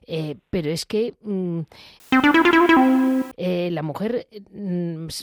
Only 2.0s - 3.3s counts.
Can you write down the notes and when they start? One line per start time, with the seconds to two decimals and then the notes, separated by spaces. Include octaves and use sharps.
2.12 C4
2.24 D4
2.34 E4
2.45 F4
2.53 E4
2.60 F4
2.69 E4
2.77 C4